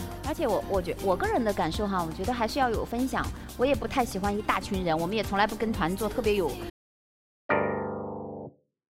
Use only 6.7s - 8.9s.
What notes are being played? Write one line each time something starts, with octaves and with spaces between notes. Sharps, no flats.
D2 G2 A#4 D5 D#5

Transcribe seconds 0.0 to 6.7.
而且我我觉我个人的感受哈，我觉得还是要有分享。我我也不太喜欢一大群人，我们也从来不跟团做特别有